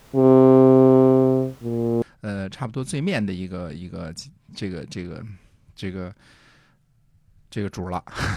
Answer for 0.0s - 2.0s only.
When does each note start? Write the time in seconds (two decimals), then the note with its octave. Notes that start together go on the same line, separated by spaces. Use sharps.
0.15 C3
1.63 A#2